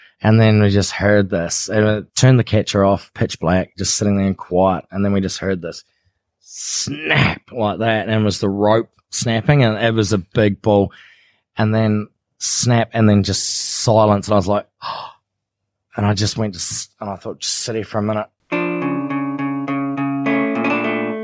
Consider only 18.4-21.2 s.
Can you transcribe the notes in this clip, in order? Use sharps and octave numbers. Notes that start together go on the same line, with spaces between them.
F3 D4
C#3
C#3
C#3
C#3
C#3
A3 C#4
A#2
C#4
D4
A3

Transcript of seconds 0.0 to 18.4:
And then we just heard this and it turned the catcher off, pitch black, just sitting there and quiet. And then we just heard this snap like that. And it was the rope snapping and it was a big ball. And then snap and then just silence. And I was like, oh. and I just went to, and I thought, just sit here for a minute.